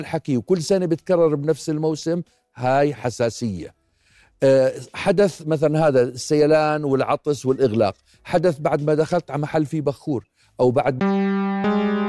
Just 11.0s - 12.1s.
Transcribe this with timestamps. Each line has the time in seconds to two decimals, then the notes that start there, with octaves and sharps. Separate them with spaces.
11.01 G3
11.64 G#3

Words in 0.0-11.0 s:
هالحكي وكل سنة بتكرر بنفس الموسم هاي حساسية. آه، حدث مثلا هذا السيلان والعطس والإغلاق. حدث بعد ما دخلت على محل فيه بخور. أو بعد